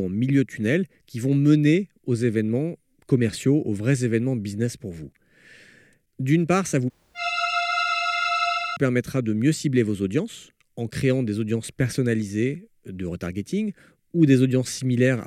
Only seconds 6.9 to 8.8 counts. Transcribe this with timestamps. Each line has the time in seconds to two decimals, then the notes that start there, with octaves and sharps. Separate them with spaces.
7.13 F5 E6